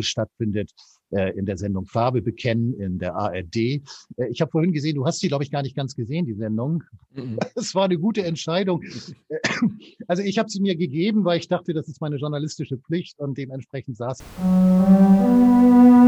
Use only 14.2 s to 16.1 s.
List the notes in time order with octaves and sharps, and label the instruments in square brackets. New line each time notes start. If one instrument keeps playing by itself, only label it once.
[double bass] F#3
G3
B3